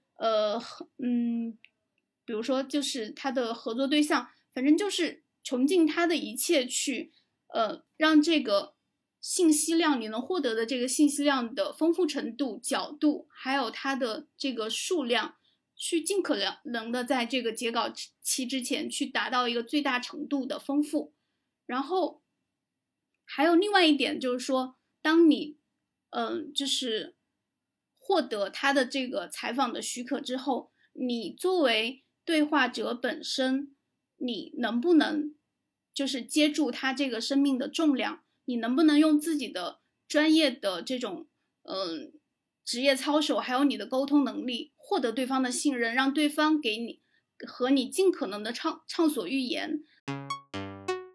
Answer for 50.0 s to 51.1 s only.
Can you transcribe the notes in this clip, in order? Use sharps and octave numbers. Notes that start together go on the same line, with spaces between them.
C#3
C#6
G2
F#4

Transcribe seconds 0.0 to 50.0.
呃嗯，比如说就是他的合作对象，反正就是。穷尽他的一切去，呃，让这个信息量你能获得的这个信息量的丰富程度、角度，还有它的这个数量，去尽可能的在这个截稿期之前去达到一个最大程度的丰富。然后还有另外一点就是说，当你，嗯，就是获得他的这个采访的许可之后，你作为对话者本身，你能不能？就是接住他这个生命的重量，你能不能用自己的专业的这种嗯职业操守，还有你的沟通能力，获得对方的信任，让对方给你和你尽可能的畅畅所欲言？